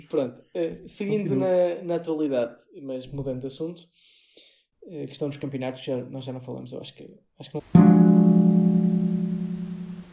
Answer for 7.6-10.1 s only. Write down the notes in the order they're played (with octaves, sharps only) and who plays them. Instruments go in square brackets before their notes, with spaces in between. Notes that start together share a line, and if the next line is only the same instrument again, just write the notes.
[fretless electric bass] F3 F#3 G#3 D4